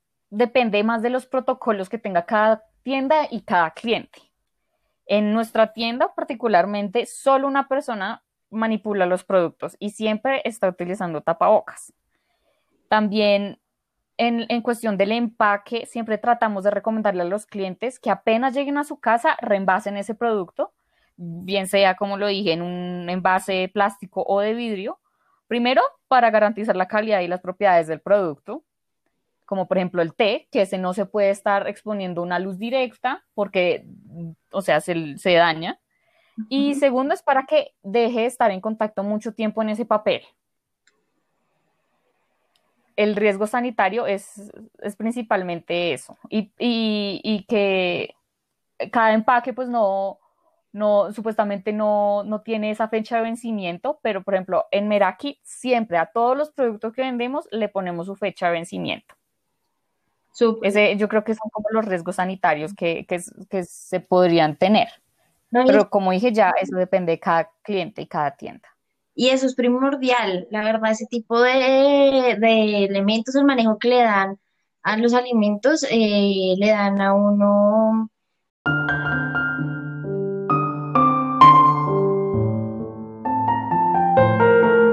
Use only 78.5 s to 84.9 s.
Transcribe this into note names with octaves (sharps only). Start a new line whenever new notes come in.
D3 F6
G6
F6
C4 G6
F6
D3
G3
D3 D#6
C4 D6
D3 C6
G3
A2
A3
C4 A5
A#5
F3 A5
G5
A2 C5
A#4
A3 A#4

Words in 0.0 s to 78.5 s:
depende más de los protocolos que tenga cada tienda y cada cliente. En nuestra tienda particularmente, solo una persona manipula los productos y siempre está utilizando tapabocas. También en, cuestión del empaque, siempre tratamos de recomendarle a los clientes que apenas lleguen a su casa, reenvasen ese producto, bien sea, como lo dije, en un envase plástico o de vidrio. Primero, para garantizar la calidad y las propiedades del producto, como por ejemplo el té, que ese no se puede estar exponiendo una luz directa porque, o sea, se, se daña. Y segundo es para que deje de estar en contacto mucho tiempo en ese papel. El riesgo sanitario es, principalmente eso. Y, que cada empaque, pues no, no, supuestamente no, no, tiene esa fecha de vencimiento, pero por ejemplo, en Meraki siempre a todos los productos que vendemos le ponemos su fecha de vencimiento. Ese, yo creo que son como los riesgos sanitarios que, que se podrían tener. Pero como dije ya, eso depende de cada cliente y cada tienda. Y eso es primordial, la verdad, ese tipo de, elementos, el manejo que le dan a los alimentos, eh, le dan a uno,